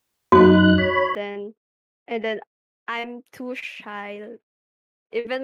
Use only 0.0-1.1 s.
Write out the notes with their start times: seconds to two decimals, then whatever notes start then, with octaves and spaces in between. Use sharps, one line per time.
0.32 F#2 D#4 F#4 F#6
0.78 C#5 B5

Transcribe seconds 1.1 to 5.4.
then and then I'm too shy. Even